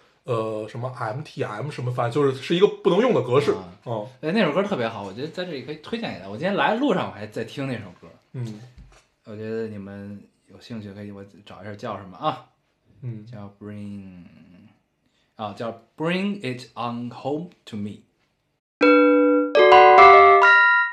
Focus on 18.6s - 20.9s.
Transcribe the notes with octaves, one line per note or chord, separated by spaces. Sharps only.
D4 B4
F#4 A4 D5
F#5 B5 C6
G4 F5 D6 E6 C7
D#5
B5 F6 A#6